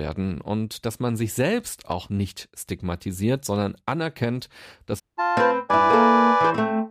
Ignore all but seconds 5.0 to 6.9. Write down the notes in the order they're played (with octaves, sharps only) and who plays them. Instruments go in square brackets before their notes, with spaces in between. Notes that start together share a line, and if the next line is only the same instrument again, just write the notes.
[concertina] F4 A5
[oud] C4 B4
[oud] G2 E4 [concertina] B4 D5 G#5
[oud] A#3 A4
E3 C5
A3 C4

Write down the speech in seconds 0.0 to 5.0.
werden und dass man sich selbst auch nicht stigmatisiert, sondern anerkennt, dass